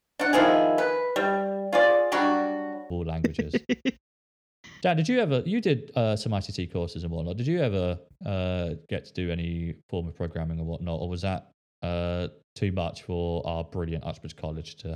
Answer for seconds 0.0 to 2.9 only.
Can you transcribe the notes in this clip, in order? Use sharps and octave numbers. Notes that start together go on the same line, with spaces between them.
D4 F#5
D#3 F3 E4 G#4
B4
G3
F4 G#4 D5
F#3 G3 D4 F#4